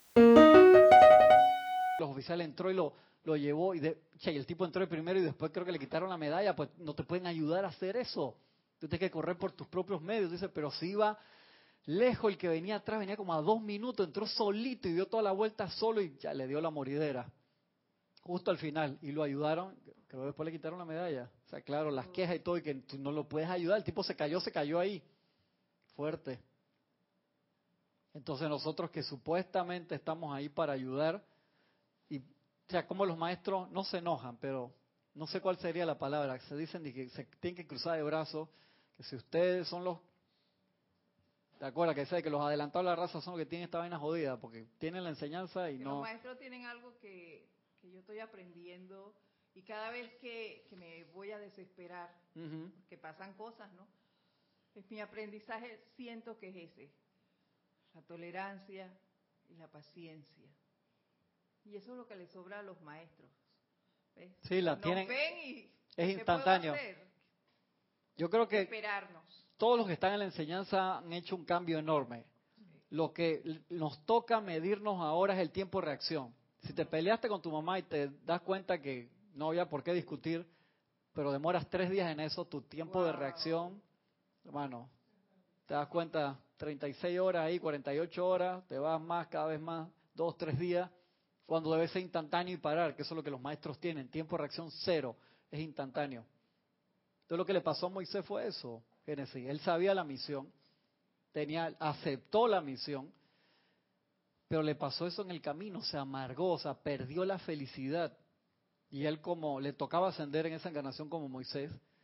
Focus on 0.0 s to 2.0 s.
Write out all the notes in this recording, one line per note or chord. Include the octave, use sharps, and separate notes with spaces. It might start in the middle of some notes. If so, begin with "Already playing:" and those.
A#3
D#4
F#4
D#5
F#5
D#5
F#5
D#5
F#5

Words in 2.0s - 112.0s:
los oficiales entró y lo, lo llevó. Y, de, y el tipo entró de primero y después creo que le quitaron la medalla. Pues no te pueden ayudar a hacer eso. Tú tienes que correr por tus propios medios. Dice, pero si iba lejos, el que venía atrás venía como a dos minutos, entró solito y dio toda la vuelta solo y ya le dio la moridera. Justo al final. Y lo ayudaron, creo después le quitaron la medalla. O sea, claro, las quejas y todo, y que tú no lo puedes ayudar. El tipo se cayó, se cayó ahí fuerte. Entonces nosotros que supuestamente estamos ahí para ayudar y o sea, como los maestros no se enojan, pero no sé cuál sería la palabra, se dicen que se tienen que cruzar de brazos, que si ustedes son los ¿Te acuerdas que dice que los adelantados de la raza son los que tienen esta vaina jodida? Porque tienen la enseñanza y Que no... Los maestros tienen algo que, que yo estoy aprendiendo y cada vez que, que me voy a desesperar, Ujú. que pasan cosas, ¿no? Es mi aprendizaje siento que es ese, la tolerancia y la paciencia. Y eso es lo que le sobra a los maestros. ¿ves? Sí, la Nos tienen- ven y es ¿qué puedo instantáneo. hacer? Yo creo que Esperarnos. todos los que están en la enseñanza han hecho un cambio enorme. Lo que nos toca medirnos ahora es el tiempo de reacción. Si te peleaste con tu mamá y te das cuenta que no había por qué discutir, pero demoras tres días en eso, tu tiempo de reacción, hermano, te das cuenta, 36 horas ahí, 48 horas, te vas más, cada vez más, dos, tres días, cuando debe ser instantáneo y parar, que eso es lo que los maestros tienen, tiempo de reacción cero, es instantáneo. Entonces lo que le pasó a Moisés fue eso, Génesis. Él sabía la misión, tenía, aceptó la misión, pero le pasó eso en el camino, se amargó, o sea, perdió la felicidad. Y él como le tocaba ascender en esa encarnación como Moisés,